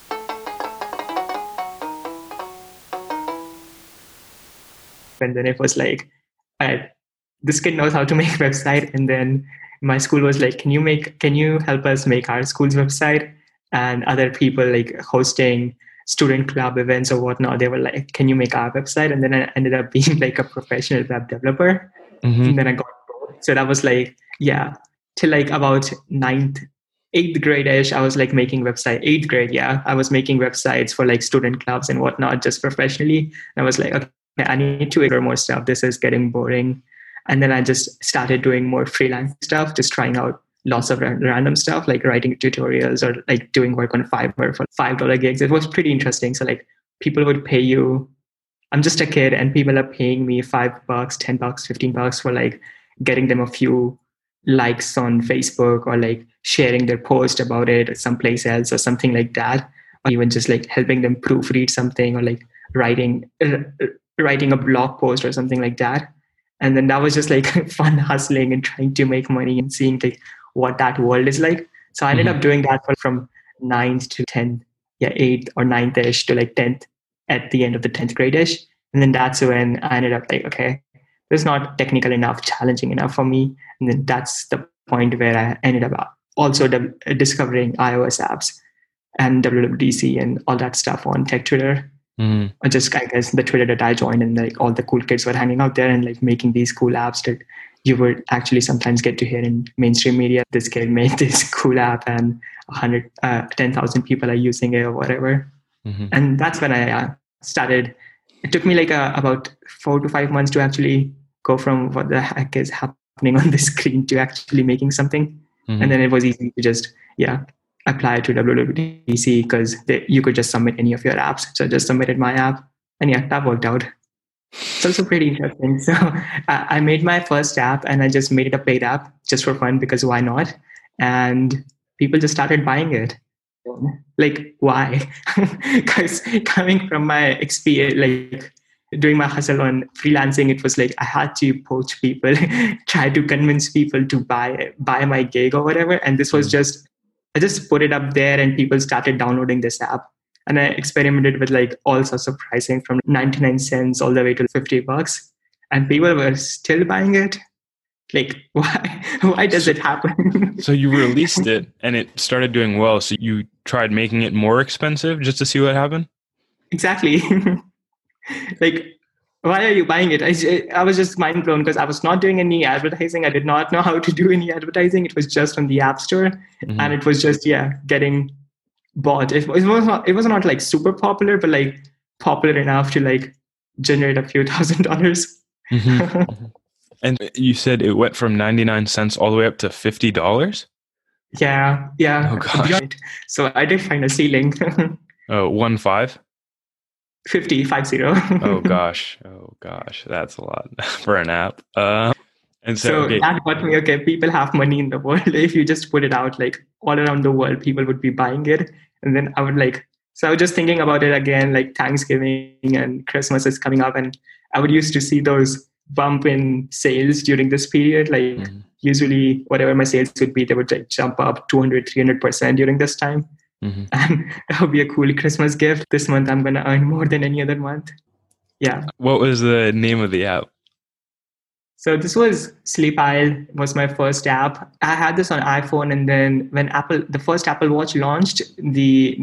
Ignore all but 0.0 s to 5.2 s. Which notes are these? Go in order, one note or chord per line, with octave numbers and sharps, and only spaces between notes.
A3 A4
A3 A4
G#3 G#4
G#4
A3 A4
G#3 G#4
F#4
G#3 G#4
E4
F#3 F#4
F#4
G#3 G#4
F#3 F#4
D#3 D#4
E3 E4
G#4
F#3 F#4
F#3 F#4
D#3 D#4
E3 E4